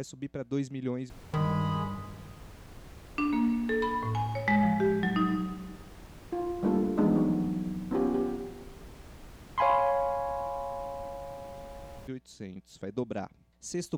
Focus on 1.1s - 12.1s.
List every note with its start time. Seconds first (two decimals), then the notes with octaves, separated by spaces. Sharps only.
1.34 G2 D#3 G#3 G#4 B5
3.18 D4
3.33 A#3
3.69 A4
3.82 B5
4.03 A2
4.15 G#5
4.35 C#5
4.48 G#3
4.63 F3
4.80 G4
5.03 F#3
5.16 D#4
6.32 F4
6.63 G3 A3 A#3 D4 F4 A4
6.97 E3 F3 G#3 B3 D4 D#4
7.16 F#3 D#4
7.91 B3 C#4 F4 G4
8.14 G4
9.58 C#5 F5 G#5 B5 C6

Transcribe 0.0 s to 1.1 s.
subir para 2 milhões